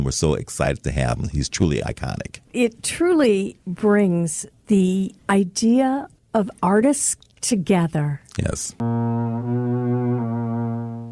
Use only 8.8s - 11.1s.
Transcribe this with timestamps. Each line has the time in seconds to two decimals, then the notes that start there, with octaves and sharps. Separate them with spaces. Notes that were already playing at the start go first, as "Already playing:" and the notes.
Already playing: A#2
9.44 B2
10.18 A#2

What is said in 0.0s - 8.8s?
We're so excited to have him. He's truly iconic. It truly brings the idea of artists together, Yes.